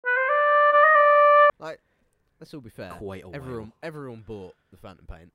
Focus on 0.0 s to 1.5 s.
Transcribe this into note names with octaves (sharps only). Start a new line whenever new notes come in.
B4
C5
D5
D5
D#5
D5